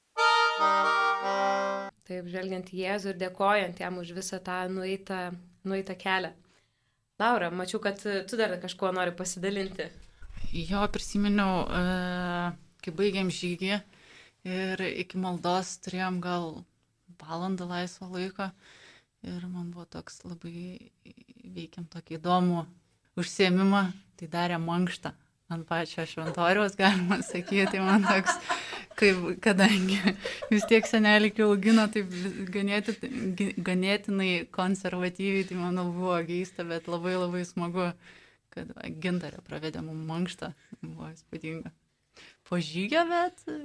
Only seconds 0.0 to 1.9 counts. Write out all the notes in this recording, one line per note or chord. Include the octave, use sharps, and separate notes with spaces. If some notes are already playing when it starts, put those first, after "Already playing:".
A#4 D#5 A5
G3 D#4 D#6
G4 A#4 C#6
G3 C4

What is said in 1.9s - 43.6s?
Taip, žvelgiant į Jėzų ir dėkojant jam už visą tą nueitą, nueitą kelią. Laura, mačiau, kad tu dar kažkuo nori pasidalinti. Jo, prisiminiau, e, kai baigėm žygį ir iki maldos turėjom gal valandą laisvo laiko ir man buvo toks labai veikiam tokį įdomų užsiemimą, tai darė mankštą ant pačio šventoriaus, galima sakyti, tai man toks kaip, kadangi vis tiek senelį augino, tai ganėti, ganėtinai konservatyviai, tai manau buvo keista, bet labai labai smagu, kad gintarė pravedė mums mankštą, buvo įspūdinga. Po žygio, bet